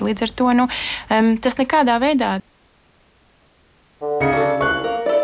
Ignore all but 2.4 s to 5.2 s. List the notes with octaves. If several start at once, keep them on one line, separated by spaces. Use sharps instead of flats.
D3
C#3 D#4 C#7
D4 F#4 A4
C2 F5 C#6 F#6
A#3 A#4
E4 A4 D5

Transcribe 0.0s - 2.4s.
Līdz ar to nu, um, tas nekādā veidā